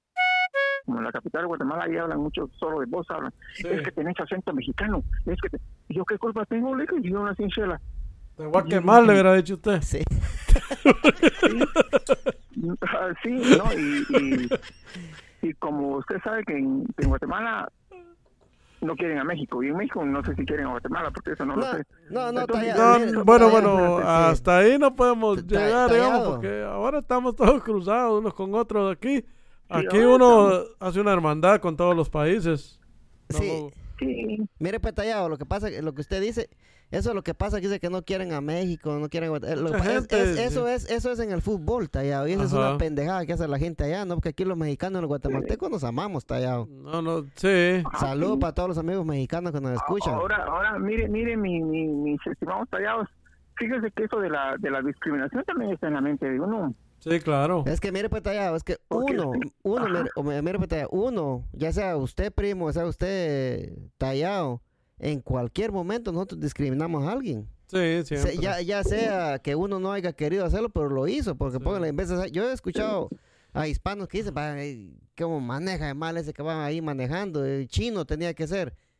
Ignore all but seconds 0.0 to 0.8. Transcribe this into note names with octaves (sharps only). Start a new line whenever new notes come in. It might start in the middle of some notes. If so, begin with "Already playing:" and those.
F#5
C#5